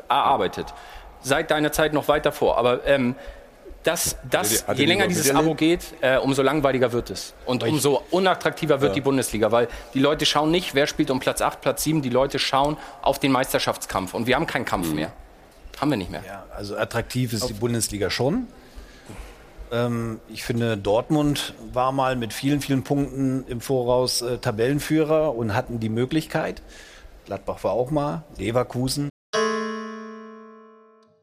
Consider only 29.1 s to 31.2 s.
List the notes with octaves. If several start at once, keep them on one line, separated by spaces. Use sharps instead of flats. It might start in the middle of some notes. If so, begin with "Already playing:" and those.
G#3 A3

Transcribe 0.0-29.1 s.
erarbeitet. Seit deiner Zeit noch weiter vor. Aber ähm, das, das, je länger dieses? Abo geht, äh, umso langweiliger wird es. Und umso unattraktiver wird Ja. die Bundesliga, weil die Leute schauen nicht, wer spielt um Platz 8, Platz 7, die Leute schauen auf den Meisterschaftskampf. Und wir haben keinen Kampf mehr. Haben wir nicht mehr. Ja, also attraktiv ist die Bundesliga schon. Ähm, ich finde, Dortmund war mal mit vielen, vielen Punkten im Voraus äh, Tabellenführer und hatten die Möglichkeit. Gladbach war auch mal, Leverkusen.